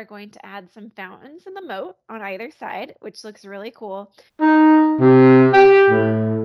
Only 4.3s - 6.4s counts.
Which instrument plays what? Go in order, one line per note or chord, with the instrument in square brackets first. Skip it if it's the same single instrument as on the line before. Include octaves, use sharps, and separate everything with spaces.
[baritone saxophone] D#4
C3
G4
A2